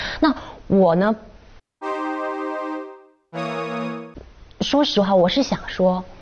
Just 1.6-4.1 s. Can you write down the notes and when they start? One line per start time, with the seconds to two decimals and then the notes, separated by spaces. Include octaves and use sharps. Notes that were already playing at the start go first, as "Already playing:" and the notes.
1.81 D#4 G4 C5
3.32 E3 A#3 C#5 D#6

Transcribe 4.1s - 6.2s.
说实话，我是想说，